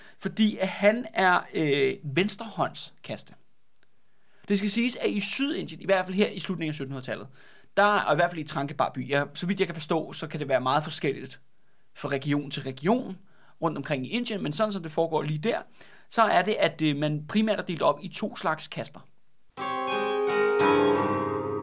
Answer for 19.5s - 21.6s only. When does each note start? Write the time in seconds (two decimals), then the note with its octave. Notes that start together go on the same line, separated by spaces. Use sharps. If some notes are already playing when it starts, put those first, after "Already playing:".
19.57 C4 G4 C#5
19.87 G#3 G5 G#5
20.27 G#3 A#4 F#5
20.59 G2 C#3 F3 E4 G#5
20.93 F2 G#2